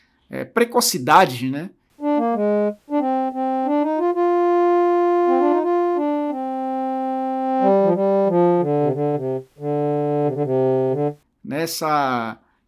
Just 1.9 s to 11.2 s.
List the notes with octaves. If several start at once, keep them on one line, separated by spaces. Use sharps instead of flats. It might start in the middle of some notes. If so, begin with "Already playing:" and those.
D4
A#3
G#3
D4
C4
C4
D4
D#4
F4
F4
C4
D4
D#4
F4
D4
C4
G3
F3
G3
F3
D3
C3
D3
C3
D3
C3
D3
C3
D3